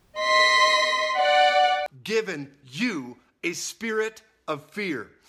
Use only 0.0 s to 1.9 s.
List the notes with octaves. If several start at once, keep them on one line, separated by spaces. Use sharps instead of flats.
D#5 C6 B6
D5 F#5